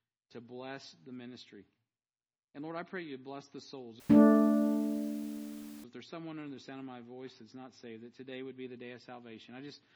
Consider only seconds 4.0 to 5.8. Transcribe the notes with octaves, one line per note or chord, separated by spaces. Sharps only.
A3 D4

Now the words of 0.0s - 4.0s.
to bless the ministry. And Lord, I pray you bless the souls.